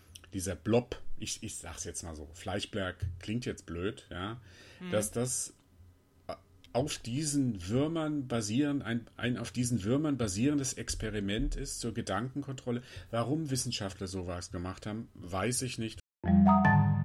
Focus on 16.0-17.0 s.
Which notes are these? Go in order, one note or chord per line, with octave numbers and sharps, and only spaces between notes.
F2 F3 G3
E5 F#5 A#5 D#6
G#2 D3 D#3 A5 A6